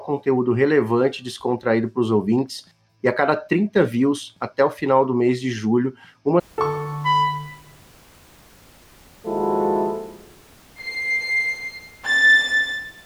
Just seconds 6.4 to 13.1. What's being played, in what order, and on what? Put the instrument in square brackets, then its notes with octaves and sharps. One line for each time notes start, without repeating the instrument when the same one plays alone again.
[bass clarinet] D3 [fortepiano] A4 C#6
[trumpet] B5
[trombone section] D#2 F3 G#3 E4 F#4 A4
[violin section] C7
A6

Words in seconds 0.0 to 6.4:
conteúdo relevante e descontraído para os ouvintes e a cada 30 views, até o final do mês de julho, uma